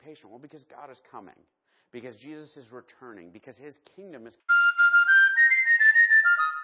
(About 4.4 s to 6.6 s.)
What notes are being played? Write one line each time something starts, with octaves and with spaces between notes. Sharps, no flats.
F6
F6
F6
G6
A#6
C7
A#6
A6
A#6
A6
F6
D#6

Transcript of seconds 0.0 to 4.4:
patient? Well, because God is coming because Jesus is returning, because his kingdom is